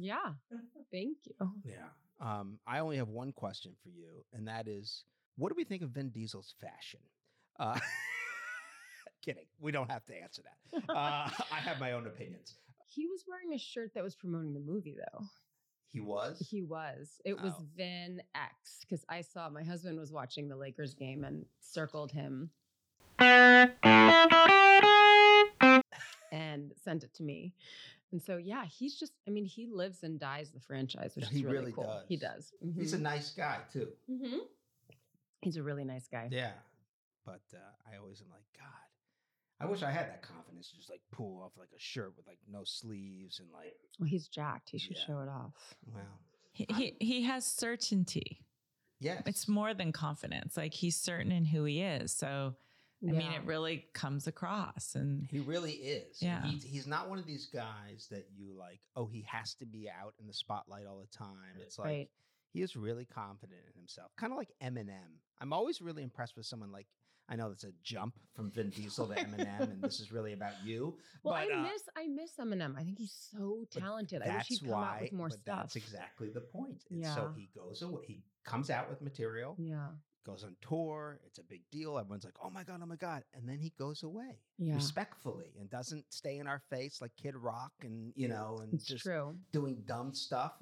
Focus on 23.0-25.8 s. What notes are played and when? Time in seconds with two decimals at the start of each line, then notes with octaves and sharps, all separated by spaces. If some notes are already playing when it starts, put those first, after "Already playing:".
23.21 B3
23.85 A2
24.08 E4
24.32 E4
24.49 G4
24.83 G#4
25.63 C4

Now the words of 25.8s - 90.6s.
and sent it to me. And so, yeah, he's just, I mean, he lives and dies the franchise, which He is really, really cool. does. He does. He's a nice guy too. hmm He's a really nice guy. Yeah. But uh, I always am like, God, I wish I had that confidence to just like pull off like a shirt with like no sleeves and like, Well, he's jacked. He should Yeah. show it off. wow. He, he, he has certainty. Yes. It's more than confidence. Like he's certain in who he is. So, I mean, it really comes across. And He really is. Yeah. He, he's not one of these guys that you like, oh, he has to be out in the spotlight all the time. It's like Right. he is really confident in himself. Kind of like Eminem. I'm always really impressed with someone like I know that's a jump from Vin Diesel to Eminem, and this is really about you. Well, but, I uh, miss I miss Eminem. I think he's so talented. I wish That's he'd come why. out with more but stuff. That's exactly the point. And so he goes away. He comes out with material. Yeah. Goes on tour. It's a big deal. Everyone's like, "Oh my god, oh my god!" And then he goes away Yeah. respectfully and doesn't stay in our face like Kid Rock and you know and It's just true. doing dumb stuff.